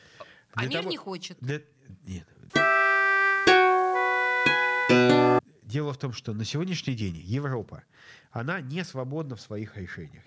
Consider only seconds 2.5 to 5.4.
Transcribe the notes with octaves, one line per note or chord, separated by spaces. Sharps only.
G4 E5
F#4 C#5 G5
B4
G#5
B2 A5
D4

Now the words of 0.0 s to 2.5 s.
А Для мир того- не хочет. для- нет.